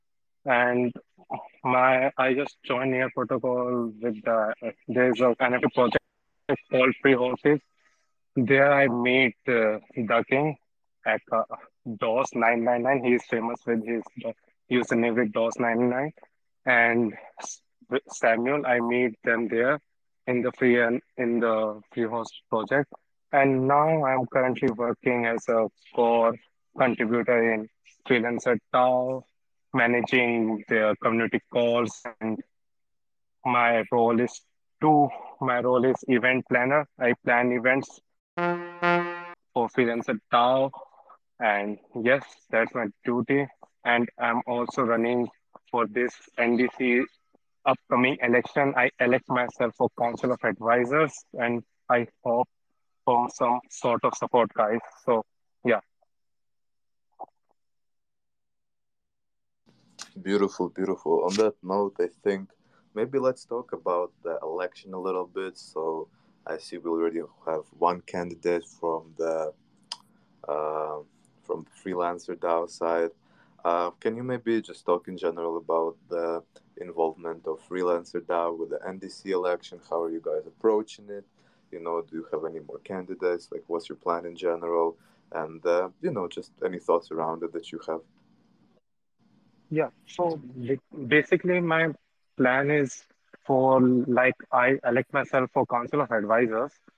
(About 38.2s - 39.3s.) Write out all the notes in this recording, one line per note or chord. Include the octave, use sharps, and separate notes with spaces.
F3
F3